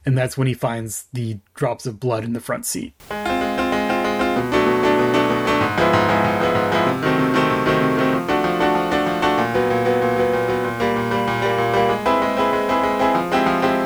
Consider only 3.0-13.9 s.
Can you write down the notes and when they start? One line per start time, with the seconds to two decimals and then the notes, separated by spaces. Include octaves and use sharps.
3.11 G#3
3.25 C4 F4
3.41 G#3
3.58 C4 F4
3.72 G#3
3.89 C4 F4
4.04 G#3
4.19 C4 F4
4.36 B2
4.52 F#3 A3 D4
4.66 B2
4.83 F#3 A3 D4
4.99 B2
5.14 F#3 A3 D4
5.30 B2
5.45 F#3 A3 D4
5.61 G#2
5.78 F3 G#3 B3 E4
5.93 G#2
6.09 F3 G#3 B3 E4
6.25 G#2
6.40 F3 G#3 B3 E4
6.55 G#2
6.72 F3 G#3 B3 E4
6.87 C3
7.03 D#3 F#3 A3 C4
7.19 C3
7.34 D#3 F#3 A3 C4
7.50 C3
7.66 D#3 F#3 A3 C4
7.81 C3
7.97 D#3 F#3 A3 C4
8.13 F3
8.28 A3 D4 F#4
8.44 F3
8.60 A3 D4 F#4
8.75 F3
8.91 A3 D4 F#4
9.06 F3
9.22 A3 D4 F#4
9.38 A#2
9.55 F#3 B3
9.70 A#2
9.85 F#3 B3
10.02 A#2
10.16 F#3 B3
10.33 A#2
10.48 F#3 B3
10.64 A#2
10.80 G3 A#3
10.96 A#2
11.11 G3 A#3
11.27 A#2
11.42 G3 A#3
11.58 A#2
11.74 G3 A#3
11.89 G#3
12.06 C4 E4 G#4 B4
12.22 G#3
12.37 C4 E4 G#4 B4
12.53 G#3
12.69 C4 E4 G#4 B4
12.83 G#3
12.99 C4 E4 G#4 B4
13.15 F3
13.32 G#3 C4 E4 G4
13.46 F3
13.62 G#3 C4 E4 G4